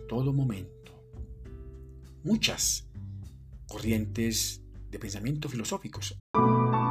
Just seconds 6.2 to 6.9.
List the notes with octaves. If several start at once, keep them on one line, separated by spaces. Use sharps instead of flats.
B2 A3 B5 D6
A5 C#6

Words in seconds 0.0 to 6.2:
todo momento. Muchas corrientes de pensamiento filosóficos